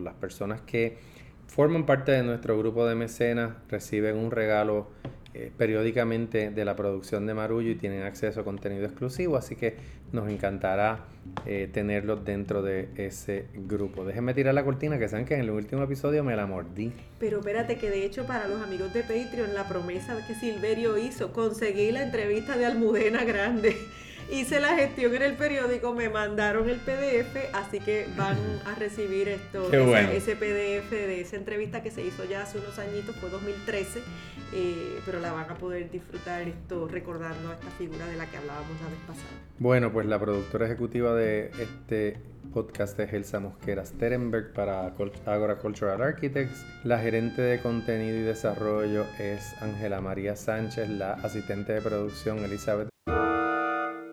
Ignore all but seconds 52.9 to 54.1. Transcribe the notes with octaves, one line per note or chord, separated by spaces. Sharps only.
E4 A4 A#4 D5 F5 F#5 D#6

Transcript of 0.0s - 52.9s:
Las personas que forman parte de nuestro grupo de mecenas reciben un regalo eh, periódicamente de la producción de Marullo y tienen acceso a contenido exclusivo, así que nos encantará eh, tenerlos dentro de ese grupo. Déjenme tirar la cortina, que saben que en el último episodio me la mordí. Pero espérate que de hecho para los amigos de Patreon la promesa que Silverio hizo, conseguí la entrevista de Almudena Grande. Hice la gestión en el periódico, me mandaron el PDF, así que van a recibir esto, bueno. ese PDF de esa entrevista que se hizo ya hace unos añitos, fue 2013, eh, pero la van a poder disfrutar esto recordando a esta figura de la que hablábamos la vez pasada. Bueno, pues la productora ejecutiva de este podcast es Elsa Mosquera Sterenberg para Agora Cultural Architects. La gerente de contenido y desarrollo es Ángela María Sánchez, la asistente de producción Elizabeth